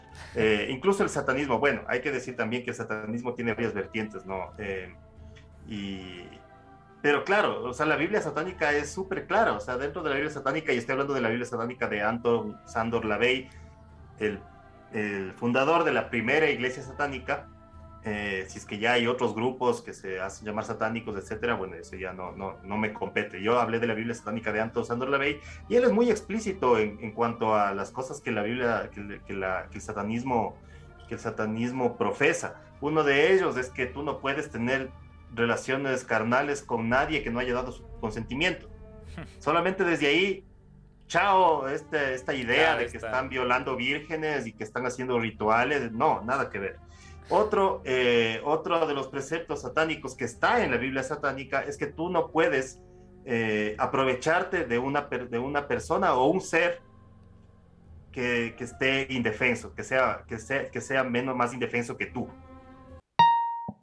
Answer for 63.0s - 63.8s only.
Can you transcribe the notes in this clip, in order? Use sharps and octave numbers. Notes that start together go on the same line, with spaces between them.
A#5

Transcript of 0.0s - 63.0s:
Eh, incluso el satanismo, bueno, hay que decir también que el satanismo tiene varias vertientes, ¿no? Eh, y, pero claro, o sea, la Biblia satánica es súper clara, o sea, dentro de la Biblia satánica, y estoy hablando de la Biblia satánica de Anton Sandor Lavey, el, el fundador de la primera iglesia satánica, eh, si es que ya hay otros grupos que se hacen llamar satánicos, etcétera, bueno, eso ya no, no, no me compete. Yo hablé de la Biblia satánica de Anton Sandor Lavey y él es muy explícito en, en cuanto a las cosas que la Biblia, que, que, la, que, el satanismo, que el satanismo profesa. Uno de ellos es que tú no puedes tener relaciones carnales con nadie que no haya dado su consentimiento. Solamente desde ahí chao, este, esta idea de que están violando vírgenes y que están haciendo rituales, no, nada que ver. Otro, eh, otro de los preceptos satánicos que está en la Biblia satánica es que tú no puedes eh, aprovecharte de una, de una persona o un ser que, que, esté indefenso, que sea, que sea, que sea menos, más indefenso que tú.